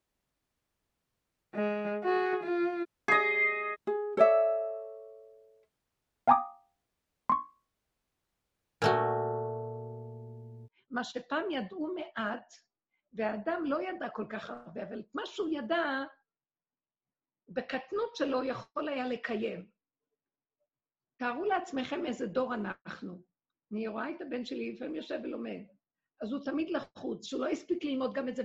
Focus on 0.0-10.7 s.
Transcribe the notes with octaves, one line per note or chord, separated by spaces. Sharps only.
G#3
F#4 G#4
F4
G#4 D#5
G#4
A4 C#5 D5 E5
F5 G5 G#5 A#5 D6 D#6
C6 C#6
A#2 A3 F#4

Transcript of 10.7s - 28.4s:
מה שפעם ידעו מעט, והאדם לא ידע כל כך הרבה, אבל את מה שהוא ידע, בקטנות שלו יכול היה לקיים. תארו לעצמכם איזה דור אנחנו. אני רואה את הבן שלי, לפעמים יושב ולומד. אז הוא תמיד לחוץ, שהוא לא הספיק ללמוד גם את זה,